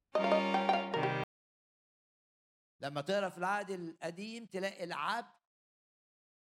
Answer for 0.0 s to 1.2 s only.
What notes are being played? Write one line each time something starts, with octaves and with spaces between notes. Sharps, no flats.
G3 C#4 F4 A#4 D#5
F5
D#5
G5
G5
F5
C3 D#3 G3 A#4
G4